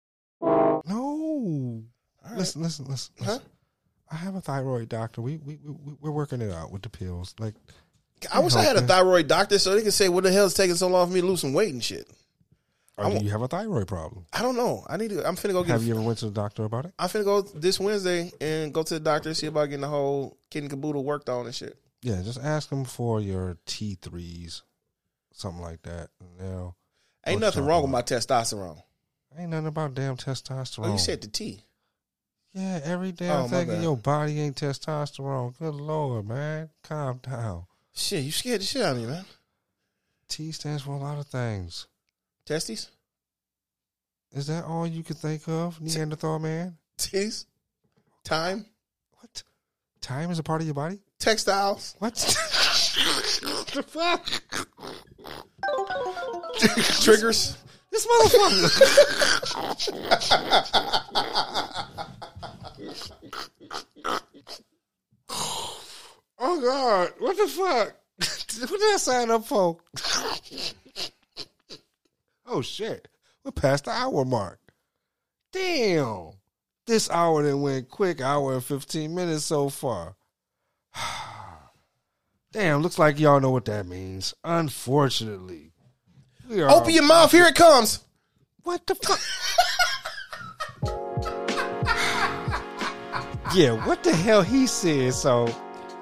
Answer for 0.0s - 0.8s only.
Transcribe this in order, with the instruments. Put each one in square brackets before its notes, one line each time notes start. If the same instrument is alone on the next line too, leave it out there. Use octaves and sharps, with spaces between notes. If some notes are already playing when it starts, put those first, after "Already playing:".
[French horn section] C3 D#3 G#3 C4 E4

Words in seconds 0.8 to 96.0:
No. right. Listen, listen, listen. Huh? listen. I have a thyroid doctor. We we we we're working it out with the pills. Like I wish I had a thyroid doctor so they could say, "What the hell is taking so long for me to lose some weight and shit?" or do you have a thyroid problem? I don't know. I need to. I'm finna go get. Have you ever went to the doctor about it? I'm finna go this Wednesday and go to the doctor and see about getting the whole kidney caboodle worked on and shit. Yeah, just ask them for your T threes, something like that. Know, Ain't nothing wrong with my testosterone. ain't nothing about damn testosterone. Oh, you said the T. yeah, every damn Oh, thing in your body ain't testosterone. Good lord, man, calm down. Shit, you scared the shit out of me, man. T stands for a lot of things. Testes, Is that all you could think of, Neanderthal man? titties, time. What? Time is a part of your body? textiles, What? the fuck? triggers. This motherfucker. oh God! What the fuck? what did I sign up for? oh shit! We're past the hour mark. Damn! This hour then went quick. Hour and fifteen minutes so far. Damn! Looks like y'all know what that means. Unfortunately, we are Open your mouth. Here it comes. what the fuck? yeah, what the hell he said. So,